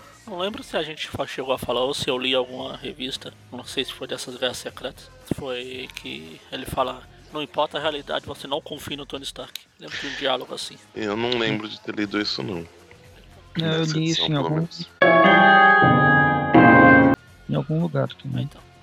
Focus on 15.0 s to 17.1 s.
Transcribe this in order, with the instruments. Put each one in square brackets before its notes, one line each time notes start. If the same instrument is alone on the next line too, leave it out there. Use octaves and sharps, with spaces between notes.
[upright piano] E3 F3 E5 [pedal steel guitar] C#5
[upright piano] G3 A6 G7 [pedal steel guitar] G#4 G5
[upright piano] G1 F2
[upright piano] G#1 F2 A#2 [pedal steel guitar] C#3 C5